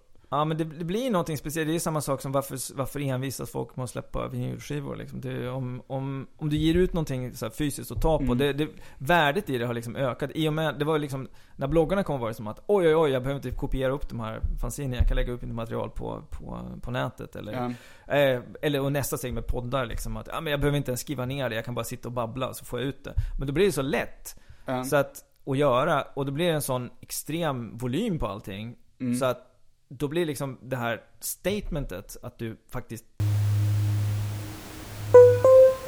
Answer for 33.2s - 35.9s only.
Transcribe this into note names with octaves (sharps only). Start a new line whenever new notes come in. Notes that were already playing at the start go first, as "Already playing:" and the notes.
Already playing: G#2
B4
C5